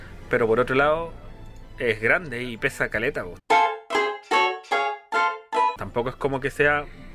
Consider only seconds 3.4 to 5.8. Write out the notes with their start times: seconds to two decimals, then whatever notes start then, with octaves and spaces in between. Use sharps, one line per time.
3.50 A4 C5 F5 G#5
3.90 G#4 C5 E5
4.31 F#4 A4 C#5
4.71 G#4 C#5 F5 G#5
5.12 A4 C5 F5 A5
5.52 B4 E5 A5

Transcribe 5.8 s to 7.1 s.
tampoco es como que sea